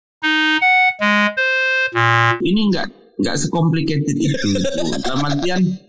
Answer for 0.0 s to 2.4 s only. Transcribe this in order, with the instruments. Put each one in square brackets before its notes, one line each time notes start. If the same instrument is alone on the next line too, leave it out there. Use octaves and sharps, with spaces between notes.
[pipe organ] D#4
F#5
G#3
C5
A#2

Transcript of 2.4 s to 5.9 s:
ini nggak nggak sekomplikated itu gitu. dalam artian